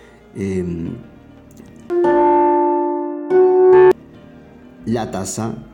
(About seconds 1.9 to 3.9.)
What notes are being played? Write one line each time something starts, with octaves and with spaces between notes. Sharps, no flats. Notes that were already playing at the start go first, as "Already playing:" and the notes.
Already playing: F4
D4
F#4
A4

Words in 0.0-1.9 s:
em,